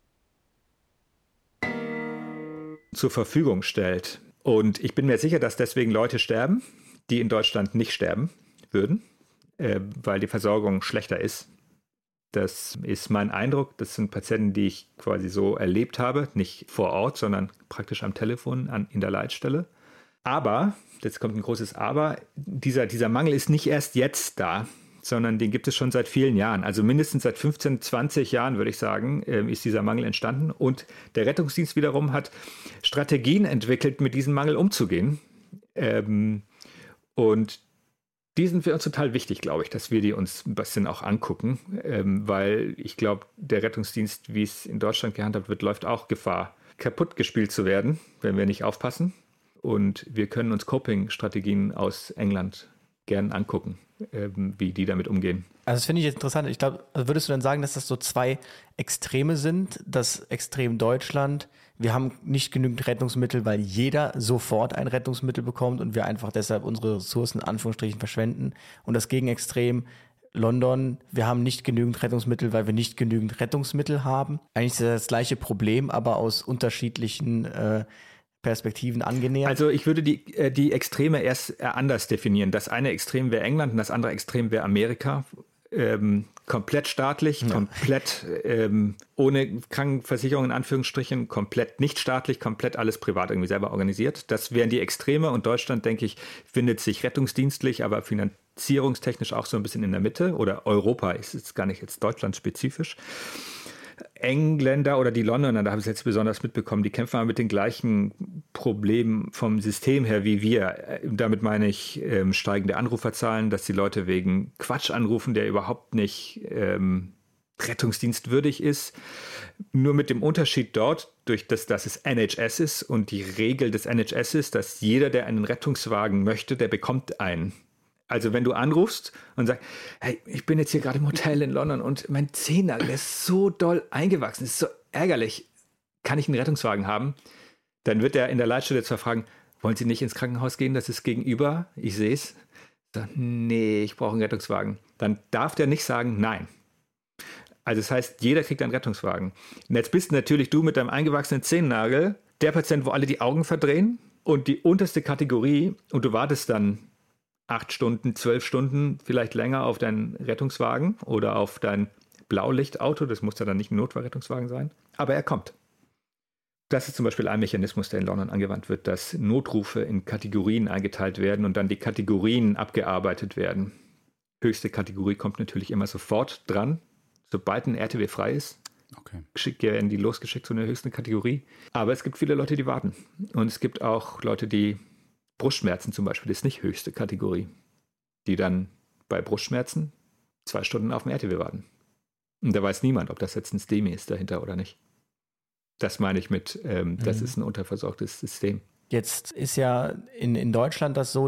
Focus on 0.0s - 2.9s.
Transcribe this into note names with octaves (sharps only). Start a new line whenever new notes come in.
D#3 G3 A#3 B3 B6